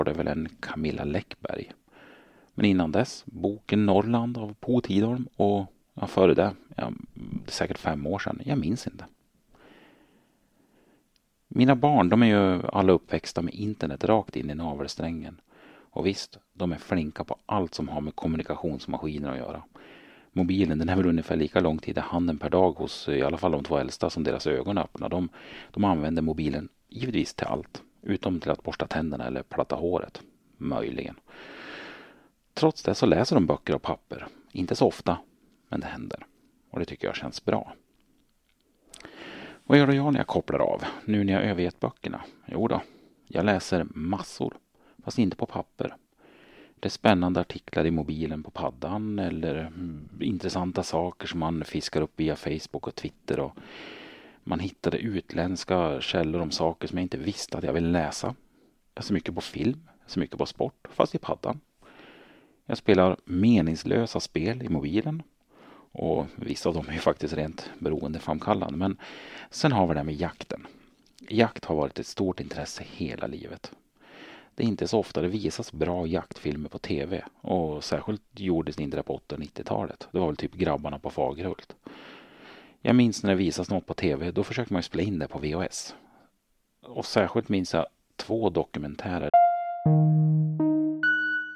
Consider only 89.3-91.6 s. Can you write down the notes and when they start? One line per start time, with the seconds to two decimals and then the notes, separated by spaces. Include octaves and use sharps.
89.34 F5
89.86 D#3
90.60 D#4
91.03 F#6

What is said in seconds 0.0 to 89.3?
det väl en Camilla Läckberg. Men innan dess, boken Norrland av Po Tidholm och ja, före det, ja, det är säkert fem år sedan, jag minns inte. Mina barn, de är ju alla uppväxta med internet rakt in i navelsträngen. Och visst, de är flinka på allt som har med kommunikationsmaskiner att göra. Mobilen den är väl ungefär lika lång tid i handen per dag hos i alla fall de två äldsta som deras ögon öppnar. De, de använder mobilen givetvis till allt. Utom till att borsta tänderna eller platta håret. Möjligen. Trots det så läser de böcker och papper. Inte så ofta, men det händer. Och det tycker jag känns bra. Vad gör då jag när jag kopplar av? Nu när jag övergett böckerna? Jo då, jag läser massor. Fast inte på papper. Det är spännande artiklar i mobilen på paddan eller mm, intressanta saker som man fiskar upp via Facebook och Twitter. Och man hittade utländska källor om saker som jag inte visste att jag ville läsa. Jag ser mycket på film, jag ser mycket på sport, fast i paddan. Jag spelar meningslösa spel i mobilen. Och vissa av dem är ju faktiskt rent beroendeframkallande. Men sen har vi det här med jakten. Jakt har varit ett stort intresse hela livet. Det är inte så ofta det visas bra jaktfilmer på tv. Och särskilt gjordes det inte det på 80 och 90-talet. Det var väl typ Grabbarna på Fagerhult. Jag minns när det visas något på tv, då försökte man ju spela in det på VHS. Och särskilt minns jag två dokumentärer.